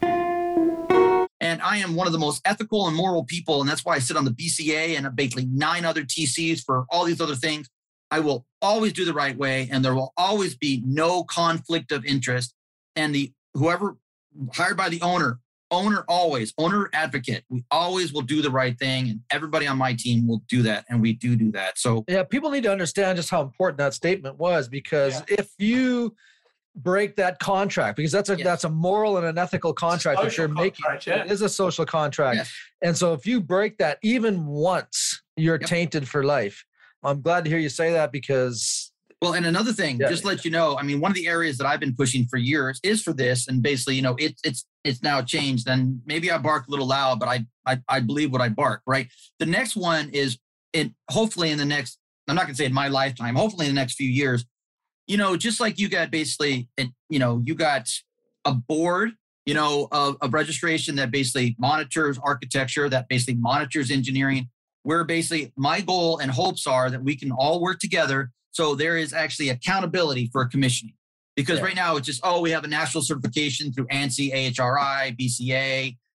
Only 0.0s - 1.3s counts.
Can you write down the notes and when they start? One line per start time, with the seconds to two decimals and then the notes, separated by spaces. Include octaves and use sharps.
0.03 F4
0.57 E4
0.90 F#4 A#4